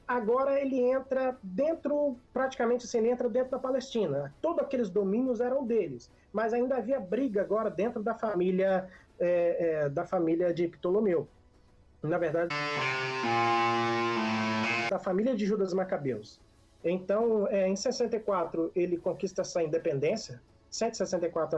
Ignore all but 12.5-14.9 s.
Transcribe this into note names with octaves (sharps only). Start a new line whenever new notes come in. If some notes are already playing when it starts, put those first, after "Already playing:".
Already playing: D3
C3
A#2
A2
A#2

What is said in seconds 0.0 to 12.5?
agora ele entra dentro, praticamente assim, ele entra dentro da Palestina. Todos aqueles domínios eram deles, mas ainda havia briga agora dentro da família é, é, da família de Ptolomeu. na verdade,